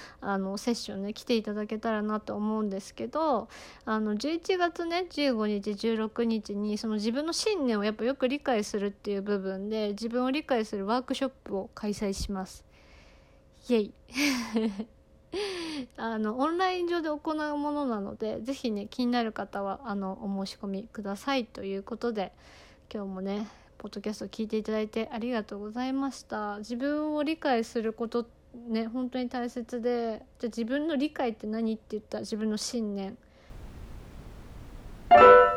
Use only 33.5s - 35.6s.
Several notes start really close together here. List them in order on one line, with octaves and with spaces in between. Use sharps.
F5 D5 E6 B4